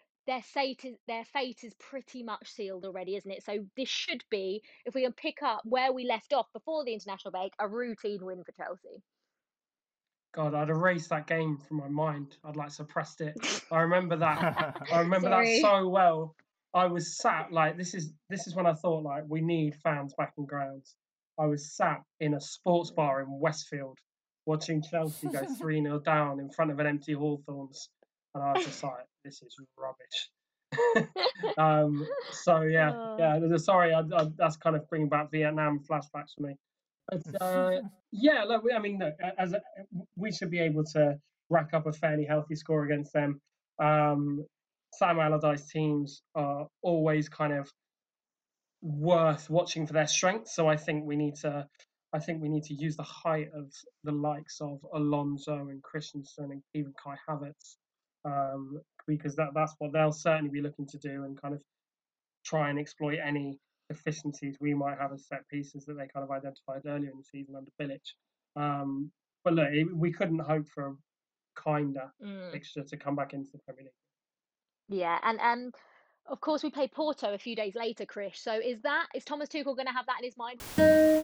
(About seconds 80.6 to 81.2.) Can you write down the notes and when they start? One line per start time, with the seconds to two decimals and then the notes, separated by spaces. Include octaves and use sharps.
80.78 D#4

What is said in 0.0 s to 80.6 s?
their fate is their fate is pretty much sealed already, isn't it? So this should be, if we can pick up where we left off before the international break, a routine win for Chelsea. God, I'd erased that game from my mind. I'd like suppressed it. I remember that. I remember that so well. I was sat like this is this is when I thought like we need fans back in grounds. I was sat in a sports bar in Westfield watching Chelsea go 3 0 down in front of an empty Hawthorns. And I was just like, this is rubbish. um, so yeah, oh. yeah. Sorry, I, I, that's kind of bringing back Vietnam flashbacks for me. But uh, yeah, look, I mean, look, as a, we should be able to rack up a fairly healthy score against them. Um, Sam Allardyce teams are always kind of worth watching for their strengths. So I think we need to, I think we need to use the height of the likes of Alonso and Christensen and even Kai Havertz um, because that, that's what they'll certainly be looking to do and kind of try and exploit any deficiencies we might have as set pieces that they kind of identified earlier in the season under Bilic. Um, but look, it, we couldn't hope for a kinder mm. fixture to come back into the Premier League. Yeah, and um, of course we play Porto a few days later, Chris. So is that is Thomas Tuchel going to have that in his mind?